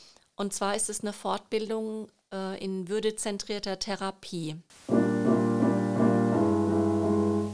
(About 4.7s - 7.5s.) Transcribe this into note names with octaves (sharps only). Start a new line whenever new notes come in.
A#2 G3 A#3 D4
A#2 G3 A#3 D4
A#2 G3 A#3 D4
A#2 G3 A#3 D4
G2 E3 G#3
G2 E3 G#3
G2 E3 G#3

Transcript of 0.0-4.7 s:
Und zwar ist es eine Fortbildung äh, in würdezentrierter Therapie.